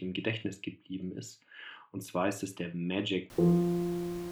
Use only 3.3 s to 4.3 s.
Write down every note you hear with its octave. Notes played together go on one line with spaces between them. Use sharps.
F3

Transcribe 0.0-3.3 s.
im Gedächtnis geblieben ist. Und zwar ist es der Magic